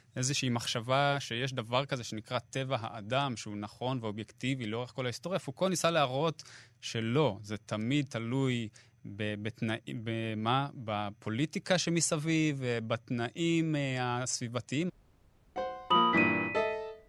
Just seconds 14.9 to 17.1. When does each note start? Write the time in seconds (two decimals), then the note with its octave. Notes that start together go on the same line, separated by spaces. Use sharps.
15.56 C5 F#5
15.90 F3 A#3 B5 D#6 F#7
16.13 G2 A#2 E3 B6 D#7
16.55 A4 D#5 E5